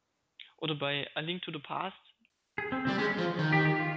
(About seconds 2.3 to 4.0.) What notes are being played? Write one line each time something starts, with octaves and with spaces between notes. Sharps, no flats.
G#4
C4
C4
G3
G#3 C#4
F3
D#3
G4
G4
F4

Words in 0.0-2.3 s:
Oder bei A Link to the Past,